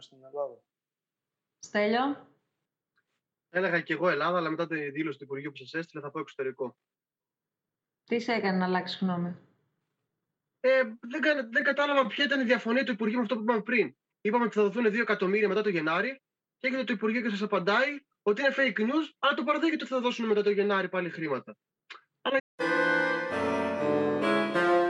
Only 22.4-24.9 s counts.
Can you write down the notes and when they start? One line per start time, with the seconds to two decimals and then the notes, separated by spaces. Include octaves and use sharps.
22.59 E3 F3 A#3 D4 B4 C5
23.30 F#2 A#2 F#3 A3 D5 E5
23.79 G#2 B2 D3
24.20 G#3 C#4 E4
24.53 F3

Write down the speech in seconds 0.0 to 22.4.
στην Ελλάδα. Στέλιο, Έλεγα και εγώ Ελλάδα, αλλά μετά τη δήλωση του Υπουργείου που σας έστειλε θα πω εξωτερικό. τι σε έκανε να αλλάξεις γνώμη; Ε, δεν, κα- δεν κατάλαβα ποια ήταν η διαφωνία του Υπουργείου με αυτό που είπαμε πριν. Είπαμε ότι θα δοθούν 2 εκατομμύρια μετά το Γενάρη και έγινε το Υπουργείο και σας απαντάει ότι είναι fake news, αλλά το παραδέχεται ότι θα δώσουν μετά το Γενάρη πάλι χρήματα. Αλλά για